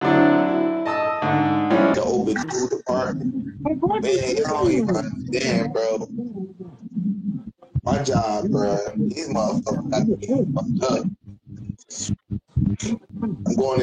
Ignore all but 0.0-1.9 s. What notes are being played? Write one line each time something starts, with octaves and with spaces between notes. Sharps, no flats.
D3 F#3 C4 D4 E4
E4
D#5 A5 D#6 E6
G#2 D3
F3 G3 G#3 C#4 E4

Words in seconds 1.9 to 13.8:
to open the food department. Man, you don't even understand, bro. My job, bro. These motherfuckers got me fucked up. I'm going